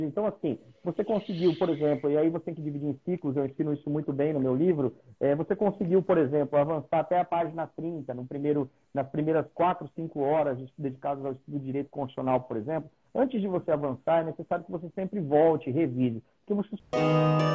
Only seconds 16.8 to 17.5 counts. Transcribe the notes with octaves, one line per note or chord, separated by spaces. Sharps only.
D#3 G#3 B3 D#5
D5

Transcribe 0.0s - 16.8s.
Então, assim, você conseguiu, por exemplo, e aí você tem que dividir em ciclos, eu ensino isso muito bem no meu livro, é, você conseguiu, por exemplo, avançar até a página 30, no primeiro, nas primeiras 4, 5 horas dedicadas ao estudo de direito constitucional, por exemplo, antes de você avançar, é necessário que você sempre volte, revise, porque você